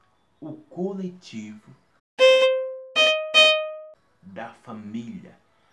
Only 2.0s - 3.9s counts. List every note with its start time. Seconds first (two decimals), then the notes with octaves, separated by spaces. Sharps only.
2.19 C5
2.96 D#5
3.35 D#5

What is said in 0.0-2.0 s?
o coletivo